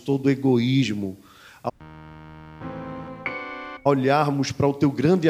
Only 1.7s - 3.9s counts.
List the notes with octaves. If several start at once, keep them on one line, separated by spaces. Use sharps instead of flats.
D#2
A2 E3 C4
D4 F#4 B4 C5 C#7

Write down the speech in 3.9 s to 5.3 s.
olharmos para o teu grande